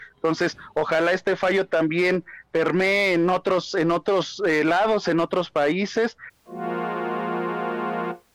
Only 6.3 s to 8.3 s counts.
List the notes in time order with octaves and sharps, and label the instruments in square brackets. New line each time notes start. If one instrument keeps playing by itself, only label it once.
[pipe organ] F3 G#3 A#3 F4 F#4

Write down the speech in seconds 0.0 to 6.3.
Entonces, ojalá este fallo también permee en otros, en otros eh, lados, en otros países.